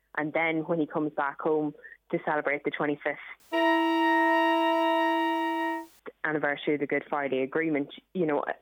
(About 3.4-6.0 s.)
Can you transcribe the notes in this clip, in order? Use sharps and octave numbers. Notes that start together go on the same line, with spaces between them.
E4 A#5